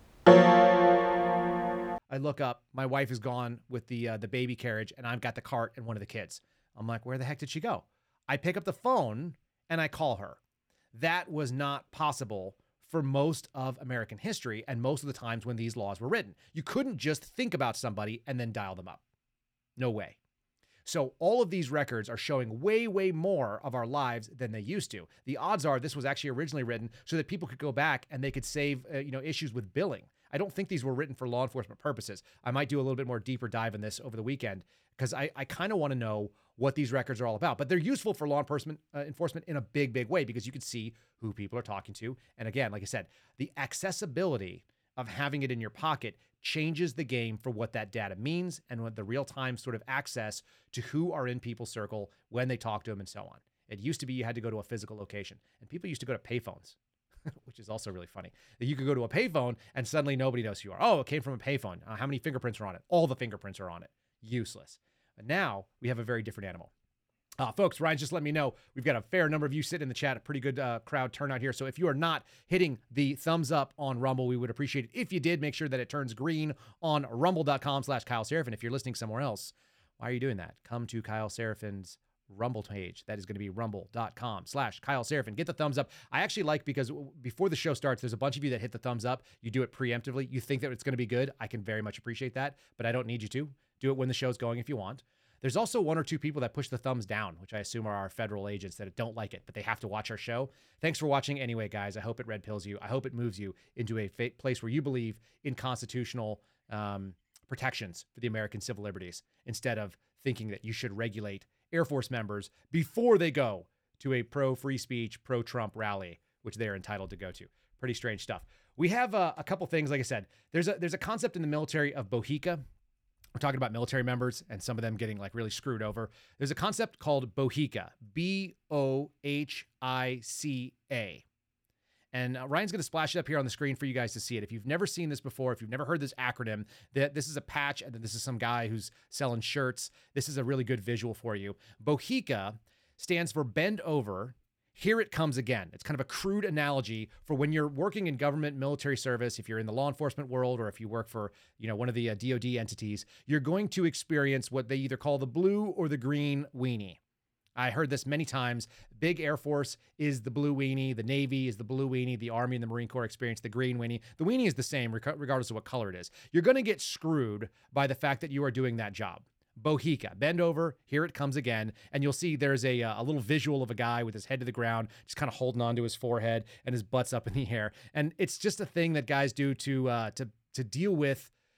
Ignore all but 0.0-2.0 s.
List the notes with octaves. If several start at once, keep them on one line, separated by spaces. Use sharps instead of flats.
F3 F#3 A#3 C#5